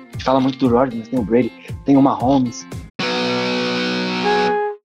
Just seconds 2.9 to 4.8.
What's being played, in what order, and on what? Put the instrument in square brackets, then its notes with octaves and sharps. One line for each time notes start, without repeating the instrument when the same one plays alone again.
[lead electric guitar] F#3 B3
[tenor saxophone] G#4